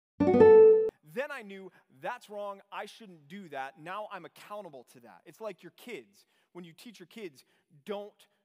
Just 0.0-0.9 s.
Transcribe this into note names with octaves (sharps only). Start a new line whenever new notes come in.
D4
F#4
B3
A4